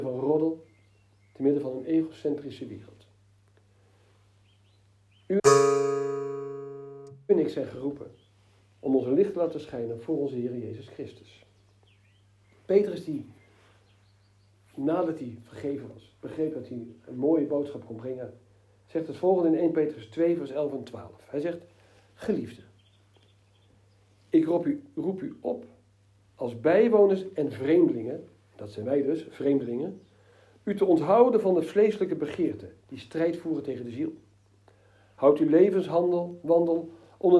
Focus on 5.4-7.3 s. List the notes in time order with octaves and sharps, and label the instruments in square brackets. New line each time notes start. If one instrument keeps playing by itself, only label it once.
[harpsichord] C#3 E4 A4 C#5 D#6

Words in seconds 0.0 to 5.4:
van roddel. Te midden van een egocentrische wereld. U